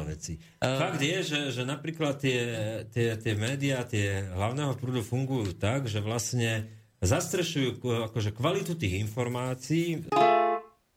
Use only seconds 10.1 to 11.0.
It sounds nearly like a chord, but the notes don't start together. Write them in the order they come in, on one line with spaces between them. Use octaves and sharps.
G#4 F4 A3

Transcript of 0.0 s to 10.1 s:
vecí. Uh, Fakt je, že, že napríklad tie, tie, tie médiá, tie hlavného prúdu fungujú tak, že vlastne zastrešujú akože kvalitu tých informácií,